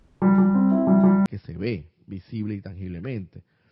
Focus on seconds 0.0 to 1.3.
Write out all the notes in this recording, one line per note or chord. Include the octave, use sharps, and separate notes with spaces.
G3
G3
C4
E4
G3
G3